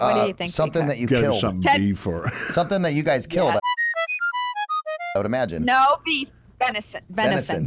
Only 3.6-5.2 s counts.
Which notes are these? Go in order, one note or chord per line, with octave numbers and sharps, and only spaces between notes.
B5
A#6
E5
D#7
F6
B5
G#5
D#6
D#5
F5